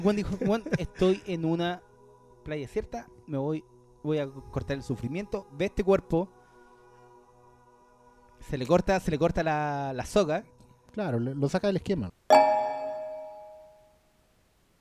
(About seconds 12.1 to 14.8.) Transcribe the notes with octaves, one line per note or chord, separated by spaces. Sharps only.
D#5 G#5 A#5